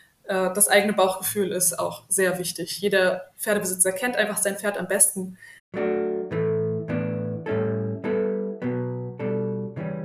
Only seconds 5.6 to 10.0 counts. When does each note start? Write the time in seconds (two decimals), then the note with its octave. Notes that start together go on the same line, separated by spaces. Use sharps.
5.74 F#3 A3 D4 F#4
6.31 A2 E3 A3
6.88 A2 E3 B3 D4
7.46 A2 G3 C#4 E4 A4
8.04 G3 B3 E4 A4
8.62 B2 F#3 B3
9.19 B2 G3 D4 A4
9.76 C#3 E3 G3 C#4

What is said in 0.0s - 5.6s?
äh, das eigene Bauchgefühl ist auch sehr wichtig. Jeder Pferdebesitzer kennt einfach sein Pferd am besten